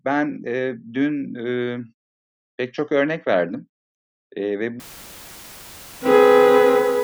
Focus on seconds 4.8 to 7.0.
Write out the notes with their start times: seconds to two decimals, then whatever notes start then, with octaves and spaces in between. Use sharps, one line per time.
6.04 C4 G#4 B4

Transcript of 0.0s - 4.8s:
ben dün pek çok örnek verdim ve